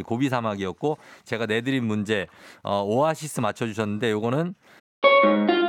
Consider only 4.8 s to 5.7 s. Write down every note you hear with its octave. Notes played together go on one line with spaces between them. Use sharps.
C#5
G#2
F4